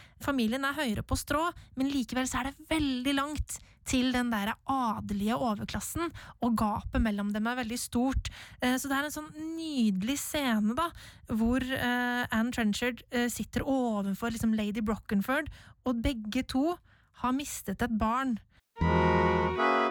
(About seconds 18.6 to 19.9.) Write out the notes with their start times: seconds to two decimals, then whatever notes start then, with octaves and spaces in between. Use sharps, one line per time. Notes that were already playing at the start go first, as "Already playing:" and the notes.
18.81 E2 F3 G#3 F#4 A#4 B5
19.58 A#3 C#4 F#4 G#4 B4 E5